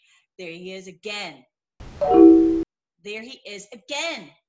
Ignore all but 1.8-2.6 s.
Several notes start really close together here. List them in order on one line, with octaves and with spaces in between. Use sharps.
D5 F#5 A#4 G4 E4